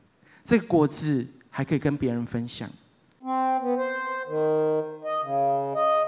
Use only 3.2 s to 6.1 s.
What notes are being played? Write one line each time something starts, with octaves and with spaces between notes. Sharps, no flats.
C4
B3
C5
D#3
D#5
C#3
D#5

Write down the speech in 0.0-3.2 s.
这果子还可以跟别人分享，